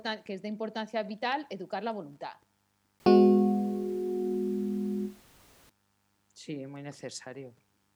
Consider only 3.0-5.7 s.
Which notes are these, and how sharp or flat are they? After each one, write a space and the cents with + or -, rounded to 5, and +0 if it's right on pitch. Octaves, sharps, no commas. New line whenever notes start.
G#3 -25 B3 +0 F#4 -25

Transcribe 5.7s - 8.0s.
Sí, muy necesario.